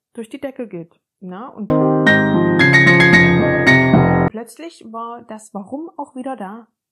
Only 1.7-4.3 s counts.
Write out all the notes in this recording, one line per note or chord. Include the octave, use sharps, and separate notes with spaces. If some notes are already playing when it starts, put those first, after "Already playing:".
Already playing: D#3 C4
G4
G#2 G6 A#6
F3
C#3 G#6 C7
A#6 C#7
F3 A#6 C#7
G#6 C7
F1 A#6 C#7
F2
C3 A#6 C#7
F1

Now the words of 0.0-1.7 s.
durch die Decke geht. Na, und